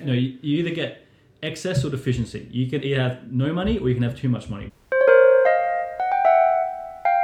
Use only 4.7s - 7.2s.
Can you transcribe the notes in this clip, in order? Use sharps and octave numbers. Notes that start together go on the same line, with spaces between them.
C5
C#5
A#4 C5
D#5 F5
F#5
G5
E5 F#5
F5 G5